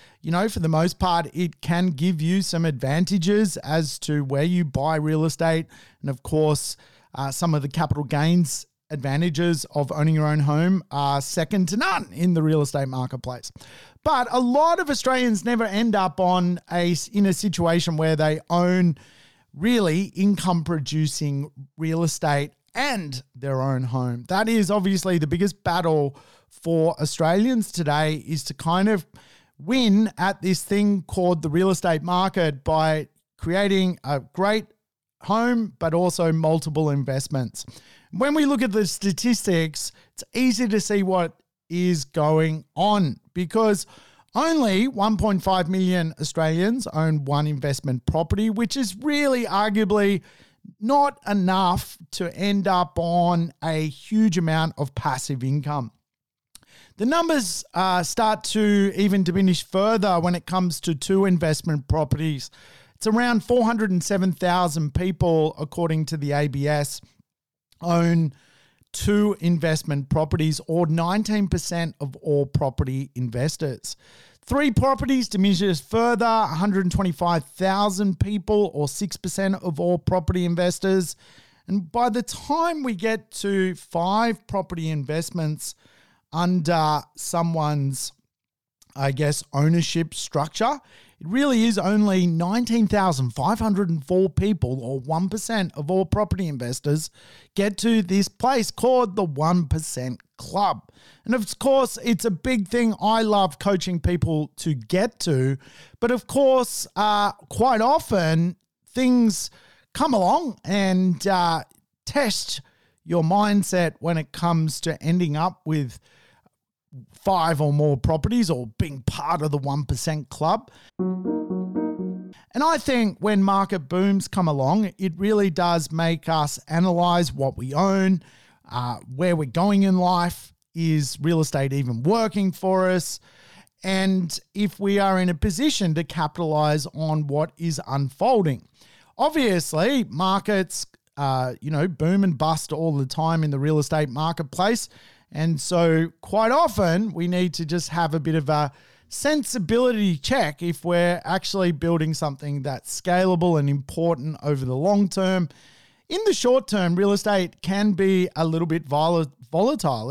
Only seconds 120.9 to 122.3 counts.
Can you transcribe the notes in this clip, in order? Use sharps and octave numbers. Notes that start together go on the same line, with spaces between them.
F#3
A#3 D#4
F#3
A#3 D#4
F#3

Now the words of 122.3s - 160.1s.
And I think when market booms come along, it really does make us analyze what we own, uh, where we're going in life. Is real estate even working for us? And if we are in a position to capitalize on what is unfolding. Obviously, markets, uh, you know, boom and bust all the time in the real estate marketplace. And so, quite often, we need to just have a bit of a sensibility check if we're actually building something that's scalable and important over the long term. In the short term, real estate can be a little bit volatile.